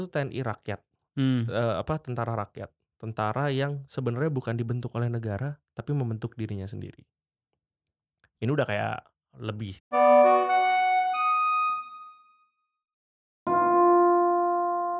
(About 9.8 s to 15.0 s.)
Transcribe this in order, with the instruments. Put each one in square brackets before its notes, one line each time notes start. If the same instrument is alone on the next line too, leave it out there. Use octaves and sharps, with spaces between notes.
[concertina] B3 D5
F#4
F#5
D#6
[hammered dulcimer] F4